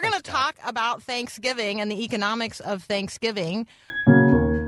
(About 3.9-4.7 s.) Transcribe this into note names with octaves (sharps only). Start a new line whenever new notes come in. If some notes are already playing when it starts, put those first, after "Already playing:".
Already playing: G#6
C#3 F#3 A#3
D#2